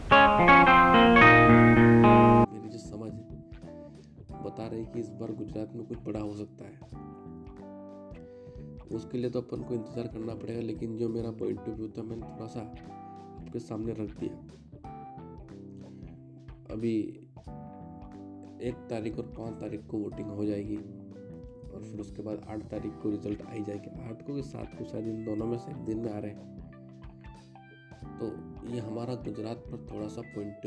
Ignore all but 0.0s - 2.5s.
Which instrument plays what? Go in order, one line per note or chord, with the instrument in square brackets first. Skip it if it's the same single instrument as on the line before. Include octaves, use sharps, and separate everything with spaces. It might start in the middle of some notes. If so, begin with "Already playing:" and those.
[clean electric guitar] G#3 C#4 C#5
F3
C#4 C#5
F3 C4 C5
A#3
C#5
A#2 D#4 D#5
A#2
A#2
G#3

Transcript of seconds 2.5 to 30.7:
मेरी जो समझ है, बता रही कि इस बार गुजरात में कुछ बड़ा हो सकता है। उसके लिए तो अपन को इंतज़ार करना पड़ेगा, लेकिन जो मेरा पॉइंट ऑफ़ व्यू था, मैंने थोड़ा सा आपके सामने रख दिया। अभी एक तारीख और पाँच तारीख को वोटिंग हो जाएगी, और फिर उसके बाद आठ तारीख को रिज़ल्ट आई जाएगी। आठ को कि सात को, शायद इन दोनों में से एक दिन में आ रहे हैं। तो ये हमारा गुजरात पर थोड़ा सा पॉइंट